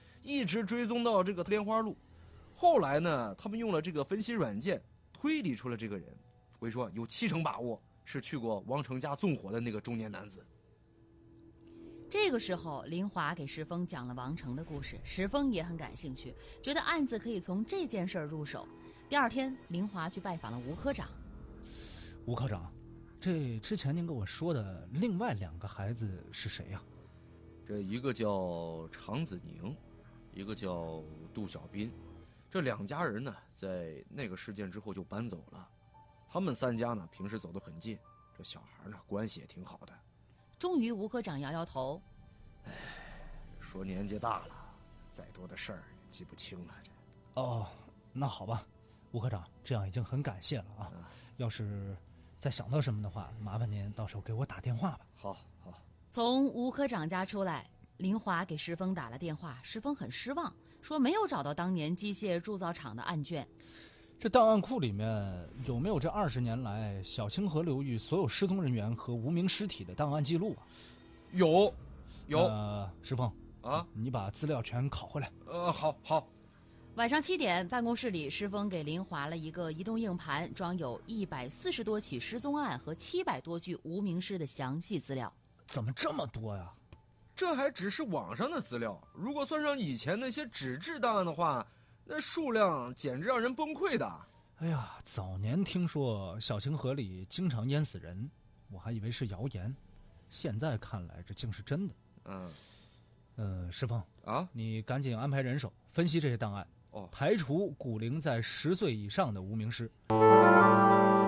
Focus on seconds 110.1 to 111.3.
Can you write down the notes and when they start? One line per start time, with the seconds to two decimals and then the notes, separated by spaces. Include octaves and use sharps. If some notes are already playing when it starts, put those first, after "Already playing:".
Already playing: A2
110.21 A4
110.30 G3
110.41 F4
110.55 A4
110.60 A2 G4
110.89 G3